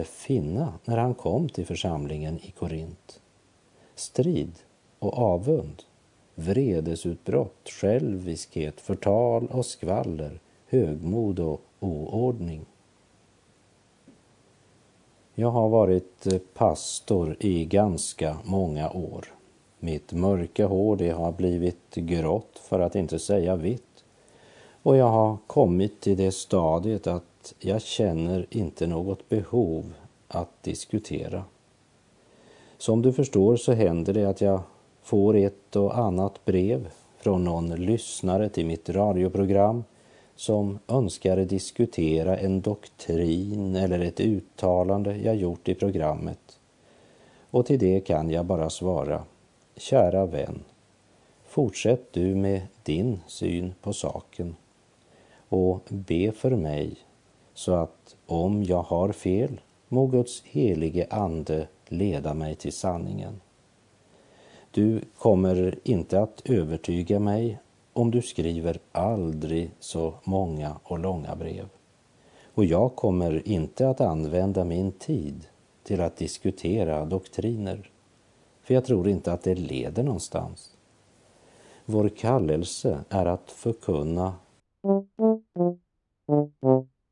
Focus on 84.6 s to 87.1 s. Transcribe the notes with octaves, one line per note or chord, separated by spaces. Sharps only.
G3
A3
F3
D3
C3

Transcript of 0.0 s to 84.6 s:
finna när han kom till församlingen i Korint. Strid och avund, vredesutbrott, själviskhet, förtal och skvaller, högmod och oordning. Jag har varit eh, pastor i ganska många år. Mitt mörka hår det har blivit grått för att inte säga vitt. Och jag har kommit till det stadiet att jag känner inte något behov att diskutera. Som du förstår så händer det att jag får ett och annat brev från någon lyssnare till mitt radioprogram som önskar diskutera en doktrin eller ett uttalande jag gjort i programmet. Och till det kan jag bara svara, kära vän, fortsätt du med din syn på saken och be för mig så att om jag har fel må Guds helige ande leda mig till sanningen. Du kommer inte att övertyga mig om du skriver aldrig så många och långa brev. Och jag kommer inte att använda min tid till att diskutera doktriner, för jag tror inte att det leder någonstans. Vår kallelse är att förkunna